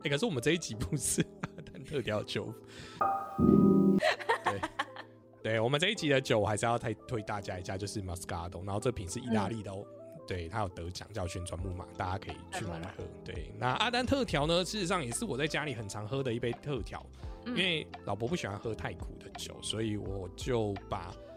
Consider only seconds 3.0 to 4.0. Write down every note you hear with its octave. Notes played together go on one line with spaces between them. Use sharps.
G5 D#6
E1 B1 A#2
E3 F#3 G3 C#4 F#4